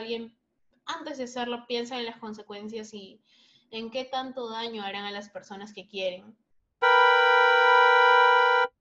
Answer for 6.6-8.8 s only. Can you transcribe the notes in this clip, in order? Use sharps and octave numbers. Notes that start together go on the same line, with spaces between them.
A#4 B4 G5 B5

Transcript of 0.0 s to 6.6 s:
alguien, antes de hacerlo, piensa en las consecuencias y en qué tanto daño harán a las personas que quieren